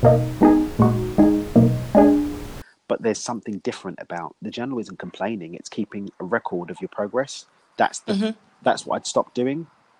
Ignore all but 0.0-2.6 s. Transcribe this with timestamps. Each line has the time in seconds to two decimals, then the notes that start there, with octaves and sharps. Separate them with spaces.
0.03 B2 A#3 D#4
0.41 G#3 B3 D#4 G#4
0.79 A#2 G#3 D#4 F#4
1.18 G#3 D#4 G#4
1.56 B2 F#3 A#3 D#4
1.95 G#3 D4 G#4